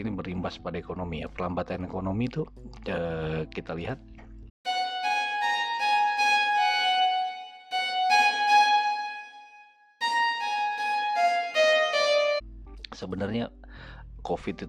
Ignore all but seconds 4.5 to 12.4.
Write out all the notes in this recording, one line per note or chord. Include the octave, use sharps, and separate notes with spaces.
F#5
G#5
A#5
G#5
G#5
F#5
F#5
G#5
G#5
A#5
G#5
G#5
F5
D#5
D5